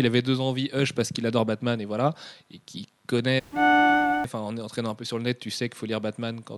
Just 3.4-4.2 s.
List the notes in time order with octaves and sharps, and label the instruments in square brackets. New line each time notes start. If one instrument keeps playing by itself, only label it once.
[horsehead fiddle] D4 F#5